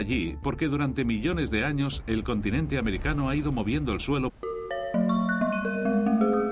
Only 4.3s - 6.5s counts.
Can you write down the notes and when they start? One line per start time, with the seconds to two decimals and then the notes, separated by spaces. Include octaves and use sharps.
4.43 F#4
4.71 C#5
4.94 F#3
5.09 C#6
5.29 F#6
5.41 G3
5.52 D#7
5.65 A#4
5.85 G#3
6.06 A3
6.21 G#4
6.33 D#6